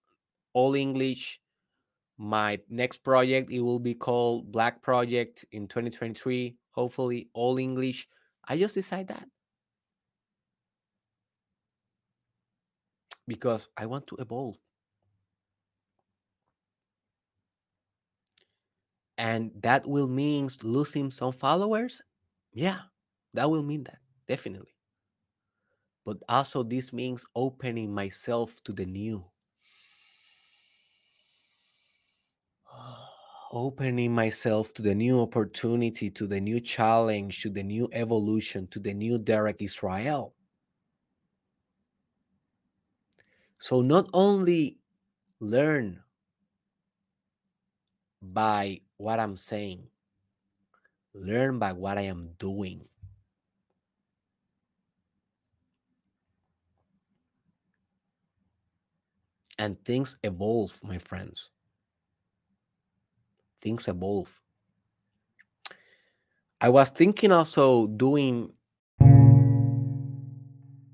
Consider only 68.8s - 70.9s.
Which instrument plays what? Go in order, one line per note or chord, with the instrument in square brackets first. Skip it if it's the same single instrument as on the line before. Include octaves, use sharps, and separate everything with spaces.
[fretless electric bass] A#2 C#3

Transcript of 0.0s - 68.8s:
all English. My next project it will be called Black Project in 2023. Hopefully, all English. I just decide that because I want to evolve. And that will mean losing some followers. Yeah, that will mean that definitely. But also, this means opening myself to the new. Opening myself to the new opportunity, to the new challenge, to the new evolution, to the new Derek Israel. So, not only learn by what I'm saying, learn by what I am doing. And things evolve, my friends. Things evolve. I was thinking also doing,